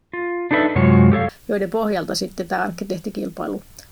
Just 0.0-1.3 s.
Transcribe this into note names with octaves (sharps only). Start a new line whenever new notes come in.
F4
D4 D#4 A4 B4 D5 E5
F#2 C3 G#3 F4 F#4 C#5
G4 A4 C#5 F5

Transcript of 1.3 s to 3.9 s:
joiden pohjalta sitten tämä arkkitehtikilpailu